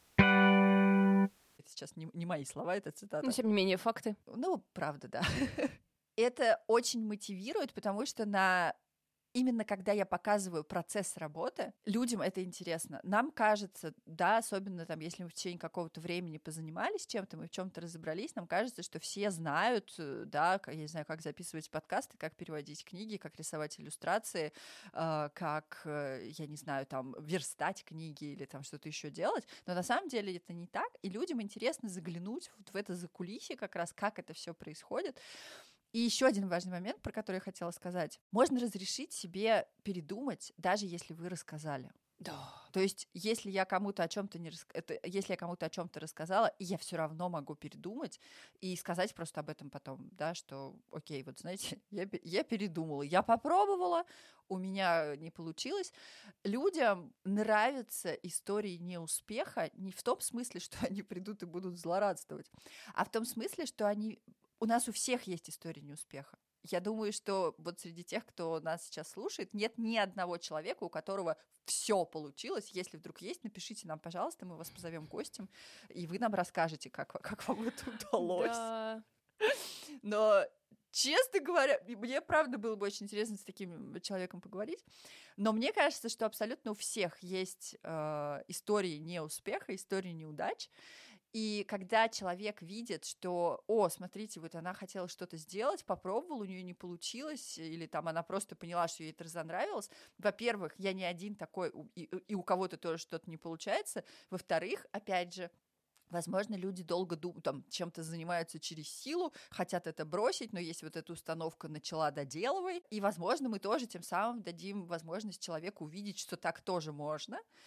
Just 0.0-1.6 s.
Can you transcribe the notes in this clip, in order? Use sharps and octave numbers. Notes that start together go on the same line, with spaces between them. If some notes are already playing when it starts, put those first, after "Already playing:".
G3 B4 D5 F#5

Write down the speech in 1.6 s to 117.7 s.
Это сейчас не, не мои слова, это цитата. Но, тем не менее, факты. Ну, правда, да. Это очень мотивирует, потому что на именно когда я показываю процесс работы, людям это интересно. Нам кажется, да, особенно там, если мы в течение какого-то времени позанимались чем-то, мы в чем-то разобрались, нам кажется, что все знают, э, да, я не знаю, как записывать подкасты, как переводить книги, как рисовать иллюстрации, э, как, э, я не знаю, там, верстать книги или там что-то еще делать. Но на самом деле это не так, и людям интересно заглянуть вот в это закулисье как раз, как это все происходит. И еще один важный момент, про который я хотела сказать. Можно разрешить себе передумать, даже если вы рассказали. Да. То есть, если я кому-то о чем-то не рас... это, если я кому-то о чем-то рассказала, я все равно могу передумать и сказать просто об этом потом, да, что, окей, вот знаете, я, я передумала, я попробовала, у меня не получилось. Людям нравятся истории неуспеха не в том смысле, что они придут и будут злорадствовать, а в том смысле, что они у нас у всех есть история неуспеха. Я думаю, что вот среди тех, кто нас сейчас слушает, нет ни одного человека, у которого все получилось. Если вдруг есть, напишите нам, пожалуйста, мы вас позовем гостем, и вы нам расскажете, как, как вам это удалось. Да. Но честно говоря, мне правда было бы очень интересно с таким человеком поговорить. Но мне кажется, что абсолютно у всех есть э, истории неуспеха, истории неудач. И когда человек видит, что, о, смотрите, вот она хотела что-то сделать, попробовала, у нее не получилось, или там она просто поняла, что ей это разонравилось, во-первых, я не один такой, и, и у кого-то тоже что-то не получается, во-вторых, опять же, Возможно, люди долго думают, там, чем-то занимаются через силу, хотят это бросить, но есть вот эта установка «начала, доделывай». И, возможно, мы тоже тем самым дадим возможность человеку увидеть, что так тоже можно.